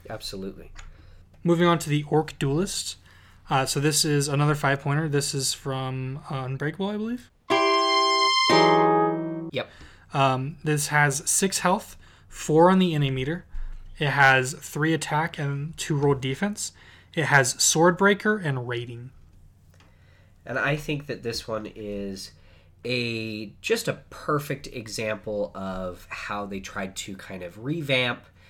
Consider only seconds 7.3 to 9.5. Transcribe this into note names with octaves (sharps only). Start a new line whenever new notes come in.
E4 G4 C6
E3 F#3 D#4 G4 G#4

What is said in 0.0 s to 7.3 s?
Absolutely. Moving on to the Orc Duelist. Uh, so this is another five pointer. This is from uh, Unbreakable, I believe.